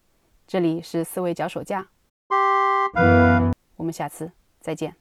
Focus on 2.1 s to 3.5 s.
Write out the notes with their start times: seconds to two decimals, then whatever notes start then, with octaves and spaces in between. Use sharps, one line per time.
2.31 G4 C6
2.96 F#2 E3 B3 B4 F5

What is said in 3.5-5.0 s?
我们下次再见。